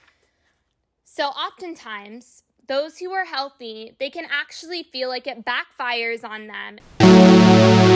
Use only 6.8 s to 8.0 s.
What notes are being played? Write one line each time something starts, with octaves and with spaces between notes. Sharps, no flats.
A2 F#3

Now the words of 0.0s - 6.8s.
So, oftentimes, those who are healthy, they can actually feel like it backfires on them